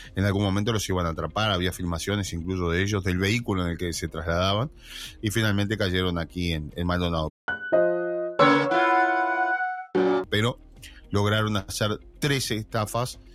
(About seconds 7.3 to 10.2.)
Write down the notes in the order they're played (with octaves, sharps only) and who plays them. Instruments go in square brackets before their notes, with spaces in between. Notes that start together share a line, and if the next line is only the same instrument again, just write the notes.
[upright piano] F#6
F3 C5 D#5
[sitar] C#3 A#3 C#5 [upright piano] B4 C6 E6
[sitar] E4 F4 [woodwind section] F#5
[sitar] F#2 A#2 [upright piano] F#3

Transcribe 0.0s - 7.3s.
en algún momento los iban a atrapar, había filmaciones incluso de ellos, del vehículo en el que se trasladaban, y finalmente cayeron aquí en, en Maldonado.